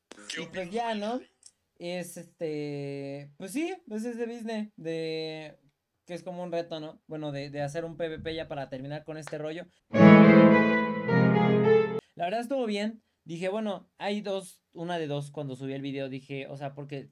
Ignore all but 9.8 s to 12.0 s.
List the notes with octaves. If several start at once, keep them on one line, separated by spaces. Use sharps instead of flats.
A2 E3 G#3 C#5
C5
B4
C3 F3 G#3 A#4
G#4
A4